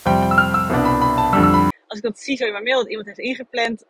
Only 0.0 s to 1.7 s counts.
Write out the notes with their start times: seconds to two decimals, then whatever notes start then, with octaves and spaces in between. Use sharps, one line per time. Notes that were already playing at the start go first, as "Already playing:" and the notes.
0.05 F2 C3 G3 C4 G5
0.22 G5
0.31 E6
0.38 F6
0.54 E6
0.70 C2 B2 B3 D4
0.85 B5
1.01 B5
1.18 A5
1.33 F2 D3 G3 E6
1.43 E6
1.54 B5